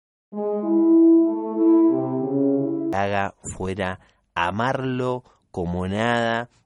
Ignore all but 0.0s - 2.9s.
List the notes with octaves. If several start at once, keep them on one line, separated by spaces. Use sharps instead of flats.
G#3
E4
A3
E4
C3
C#3
E4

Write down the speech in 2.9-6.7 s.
haga fuera amarlo como nada